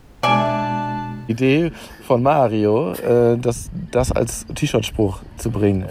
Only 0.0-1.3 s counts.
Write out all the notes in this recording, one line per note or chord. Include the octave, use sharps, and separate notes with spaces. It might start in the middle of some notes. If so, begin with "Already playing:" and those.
B2 G#3 D4 D5 E5 G#5 A5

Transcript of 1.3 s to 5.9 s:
Idee von Mario, äh, das, das als T-Shirt-Spruch zu bringen